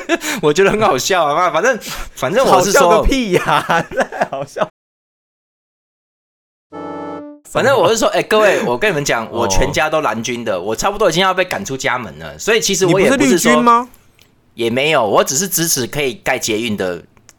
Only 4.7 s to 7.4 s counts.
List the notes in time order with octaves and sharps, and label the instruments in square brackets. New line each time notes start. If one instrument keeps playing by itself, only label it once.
[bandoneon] F#2 E3 A4 [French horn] D4